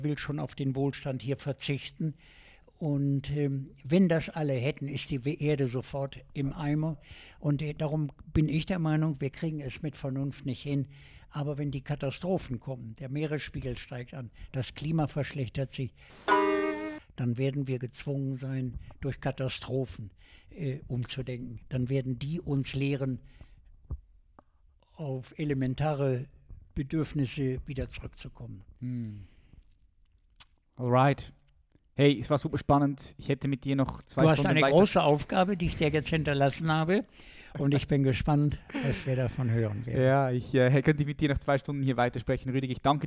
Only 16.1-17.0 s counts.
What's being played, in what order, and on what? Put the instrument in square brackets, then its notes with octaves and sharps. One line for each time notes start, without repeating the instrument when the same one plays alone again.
[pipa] G#3 B5 [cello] D#4 [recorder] G4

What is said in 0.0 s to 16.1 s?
will schon auf den Wohlstand hier verzichten? Und ähm, wenn das alle hätten, ist die Erde sofort im Eimer. Und äh, darum bin ich der Meinung, wir kriegen es mit Vernunft nicht hin. Aber wenn die Katastrophen kommen, der Meeresspiegel steigt an, das Klima verschlechtert sich,